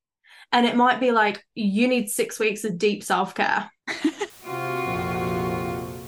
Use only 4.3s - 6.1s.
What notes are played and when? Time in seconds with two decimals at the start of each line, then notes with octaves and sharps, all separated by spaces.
4.43 C3 F4 F#4
4.84 A#1 F2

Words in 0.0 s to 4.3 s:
And it might be like, you need six weeks of deep self care.